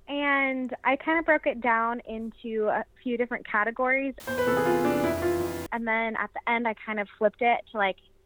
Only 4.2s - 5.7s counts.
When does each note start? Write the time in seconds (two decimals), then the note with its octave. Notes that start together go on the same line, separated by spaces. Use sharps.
4.27 E2 C5
4.38 B4
4.47 C3 E3 A4
4.57 G#4
4.65 E2 F4
4.84 C3 E3 D4
5.03 F2 E4
5.21 E3 F4
5.41 F2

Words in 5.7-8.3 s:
And then at the end, I kind of flipped it to like,